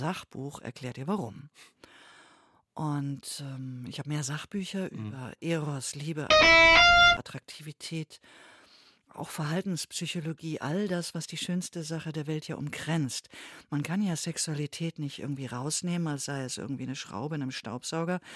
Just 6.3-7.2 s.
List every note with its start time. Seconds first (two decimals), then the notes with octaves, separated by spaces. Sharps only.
6.31 D#5
6.43 E4
6.77 F5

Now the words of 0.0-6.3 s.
Sachbuch erklärt dir, warum. Und ähm, ich habe mehr Sachbücher Mhm. über Eros, Liebe,